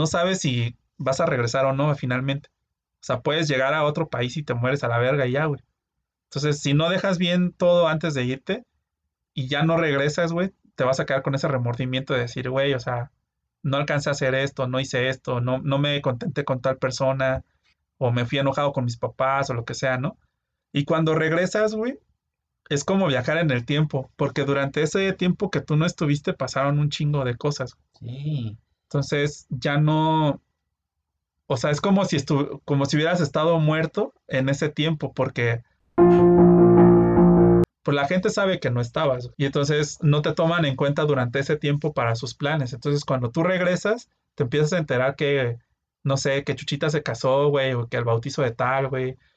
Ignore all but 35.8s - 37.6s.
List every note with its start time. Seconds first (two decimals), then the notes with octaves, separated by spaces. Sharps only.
35.98 A#1 F4
36.19 F3
36.38 A#1
36.58 A#2
36.77 A#1
36.96 F3
37.16 A#1
37.37 A#2